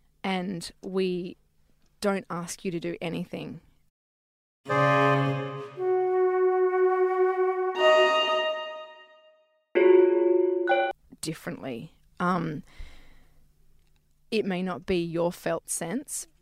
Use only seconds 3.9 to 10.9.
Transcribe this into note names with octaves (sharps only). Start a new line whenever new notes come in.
C#3 G#4 C5 D5
F#4
D#5 A#5
F4 F#4 G#4 C#5
C#5 G5 F#6